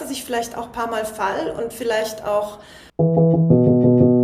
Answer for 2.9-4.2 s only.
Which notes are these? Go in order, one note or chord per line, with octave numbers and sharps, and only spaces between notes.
E3
E3
E3
B2
B2
B2
B2